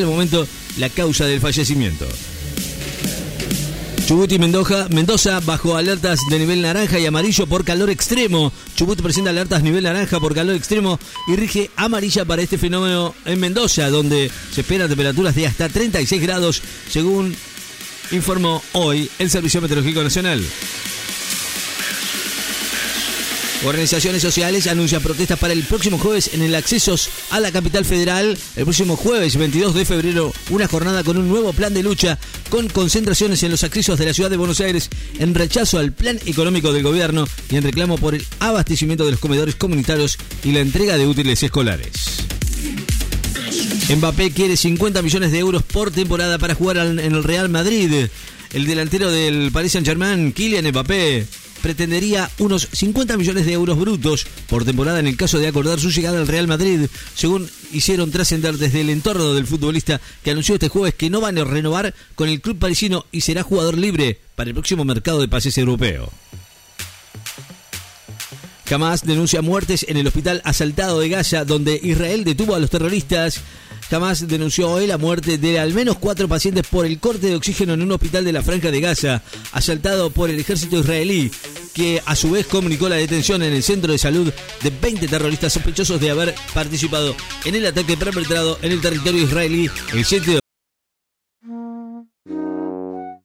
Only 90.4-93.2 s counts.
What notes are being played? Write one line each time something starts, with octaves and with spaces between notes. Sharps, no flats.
A#3
F#2 D#4
F#5